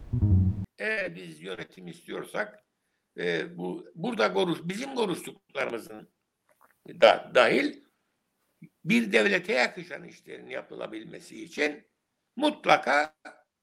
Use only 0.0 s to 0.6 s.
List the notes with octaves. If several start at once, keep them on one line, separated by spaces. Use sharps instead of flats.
B2
G#2
F#2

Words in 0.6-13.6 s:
eğer biz yönetim istiyorsak e, bu burada konuş bizim konuştuklarımızın da, dahil bir devlete yakışan işlerin yapılabilmesi için mutlaka